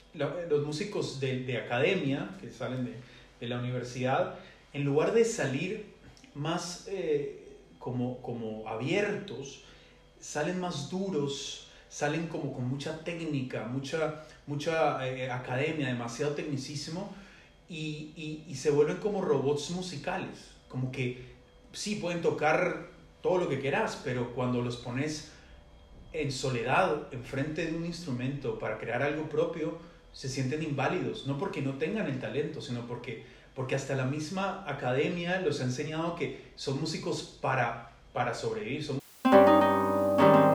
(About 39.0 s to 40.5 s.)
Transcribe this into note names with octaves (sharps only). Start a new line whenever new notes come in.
C4
G2 G3 C#4
D#4
D#4
G#2 D#3 G3 C#4
C4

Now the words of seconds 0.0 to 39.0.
los músicos de, de, academia, que salen de, de, la universidad, en lugar de salir más... Eh, como, como abiertos, salen más duros, salen como con mucha técnica, mucha, mucha eh, academia, demasiado tecnicismo, y, y, se vuelven como robots musicales, como que sí pueden tocar todo lo que quieras, pero cuando los pones en soledad, enfrente de un instrumento para crear algo propio, se sienten inválidos, no porque no tengan el talento, sino porque porque hasta la misma academia los ha enseñado que son músicos para, para sobrevivir, son